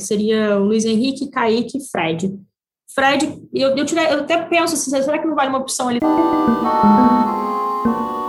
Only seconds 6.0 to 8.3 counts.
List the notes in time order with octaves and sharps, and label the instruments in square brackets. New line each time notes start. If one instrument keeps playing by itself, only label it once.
[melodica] B3 D4 G4 [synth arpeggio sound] D#4
[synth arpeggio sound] E4
D#4
A#3
[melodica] D#4 F#4 A4
[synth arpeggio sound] G#3
B3
A#3
[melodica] C4 F4 G#4
[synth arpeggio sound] A#3 [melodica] B3 D4 F#4